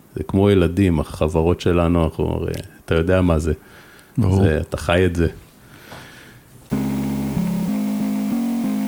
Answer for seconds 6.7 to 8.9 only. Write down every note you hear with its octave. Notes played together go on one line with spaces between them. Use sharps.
C#2 C#3 G#3 C4
F3 G#3
G#3 C4
G#3 C4
A#3 C#4
G#3 C4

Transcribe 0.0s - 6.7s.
זה כמו ילדים, החברות שלנו, אנחנו, אתה יודע מה זה. ברור. זה, אתה חי את זה.